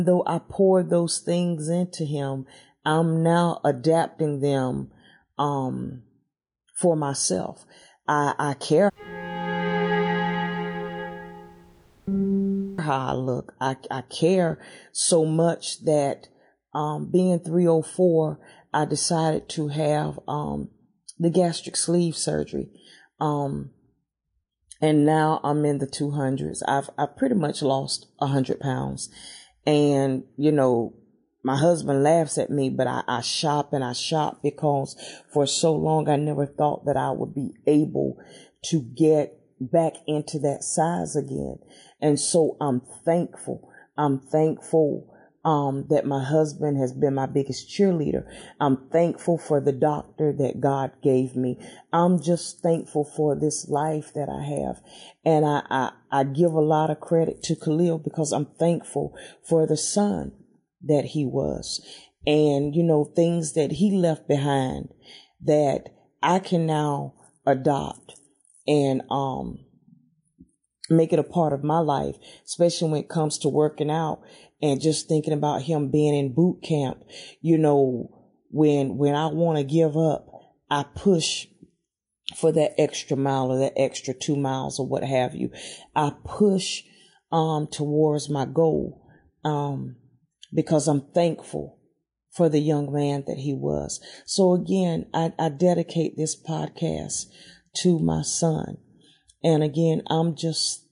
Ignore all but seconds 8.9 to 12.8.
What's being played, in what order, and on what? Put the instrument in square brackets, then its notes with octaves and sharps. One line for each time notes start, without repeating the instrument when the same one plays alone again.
[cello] F3 G#4
[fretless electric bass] G3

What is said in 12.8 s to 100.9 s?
how I look. I, I care so much that um, being 304, I decided to have um, the gastric sleeve surgery. Um, and now I'm in the 200s. I've I pretty much lost 100 pounds. And, you know, my husband laughs at me, but I, I shop and I shop because for so long I never thought that I would be able to get back into that size again. And so I'm thankful. I'm thankful um, that my husband has been my biggest cheerleader. I'm thankful for the doctor that God gave me. I'm just thankful for this life that I have. And I, I, I give a lot of credit to Khalil because I'm thankful for the son that he was and, you know, things that he left behind that I can now adopt and, um, make it a part of my life, especially when it comes to working out and just thinking about him being in boot camp. You know, when, when I want to give up, I push for that extra mile or that extra two miles or what have you. I push, um, towards my goal, um, because I'm thankful for the young man that he was. So again, I, I dedicate this podcast to my son. And again, I'm just